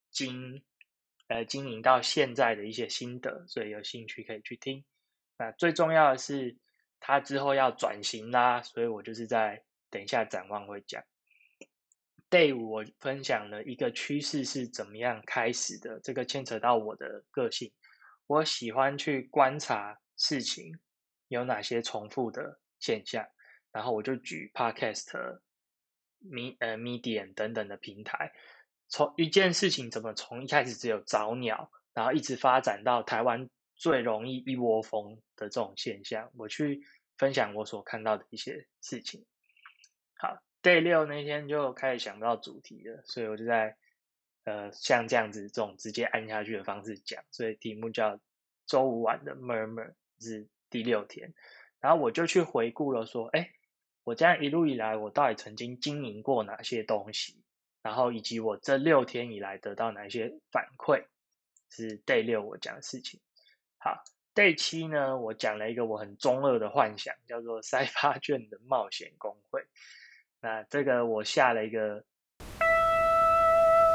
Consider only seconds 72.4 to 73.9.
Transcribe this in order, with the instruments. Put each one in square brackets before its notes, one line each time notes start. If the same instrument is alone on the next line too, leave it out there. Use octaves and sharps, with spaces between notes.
[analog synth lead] E5